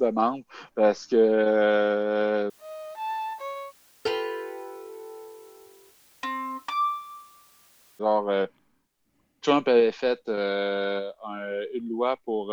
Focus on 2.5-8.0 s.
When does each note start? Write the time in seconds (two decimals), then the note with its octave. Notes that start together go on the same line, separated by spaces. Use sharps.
2.60 D#5
2.97 A5
3.41 C#5
4.05 F4 G4 A4 B4
6.23 C4
6.68 D6